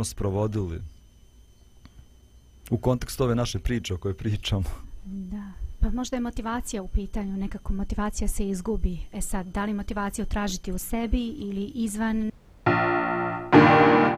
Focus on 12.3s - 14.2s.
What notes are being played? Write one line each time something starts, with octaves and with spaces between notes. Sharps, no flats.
A#1
C#2 G2 A#2 D#3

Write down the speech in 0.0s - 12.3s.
sprovodili u kontekstu ove naše priče o kojoj pričamo. Da, pa možda je motivacija u pitanju, nekako motivacija se izgubi. E sad, da li motivaciju tražiti u sebi ili izvan